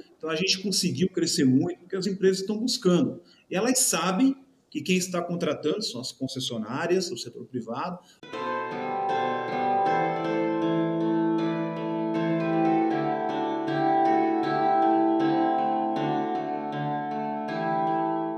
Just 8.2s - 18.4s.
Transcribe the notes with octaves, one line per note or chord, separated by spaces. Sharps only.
B4
B2 A4 C5
G3 B3
B2 A4 C5
G3 B3
E3 A4 C5
D5
A3 A4 C5
E3
A3
E3 B4 D5
A3
E3 A4 C5
G4 B4
A3
F#4 A4
D3 E4 G4
A3 D4 F#4
D3 E4 G4
A3 F#4 A4
D3 E4 G4
A3
D3 C4 E4
A3
D3 D4 F#4
A3
D3
A3
E3 E4 G4
A3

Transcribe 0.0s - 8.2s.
Então a gente conseguiu crescer muito porque as empresas estão buscando. E elas sabem que quem está contratando são as concessionárias, o setor privado,